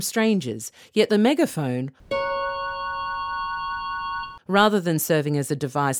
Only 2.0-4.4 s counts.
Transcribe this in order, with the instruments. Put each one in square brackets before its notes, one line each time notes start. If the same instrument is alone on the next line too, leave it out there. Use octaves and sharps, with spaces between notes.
[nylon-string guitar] C#5 [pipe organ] A#5 C#6 F#6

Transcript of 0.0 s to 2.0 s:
strangers, yet the megaphone,